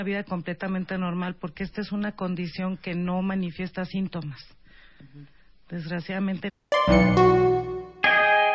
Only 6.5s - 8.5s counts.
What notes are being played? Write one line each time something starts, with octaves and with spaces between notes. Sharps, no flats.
D5 C6
B1 E3 C#7
F#4
G#4 D#5 G5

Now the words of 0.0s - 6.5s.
vida completamente normal porque esta es una condición que no manifiesta síntomas desgraciadamente